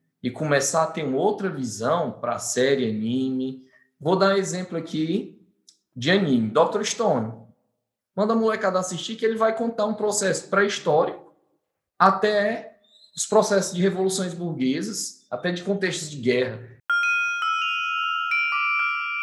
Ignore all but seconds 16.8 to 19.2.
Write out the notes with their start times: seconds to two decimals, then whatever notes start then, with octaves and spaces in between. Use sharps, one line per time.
16.90 F6
17.03 D#7
17.42 E6
17.62 F7
18.31 D7
18.52 D6
18.79 F6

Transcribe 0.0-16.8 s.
e começar a ter uma outra visão para série, anime. Vou dar um exemplo aqui de anime, Dr. Stone. Manda a molecada assistir que ele vai contar um processo pré-histórico até os processos de revoluções burguesas, até de contextos de guerra.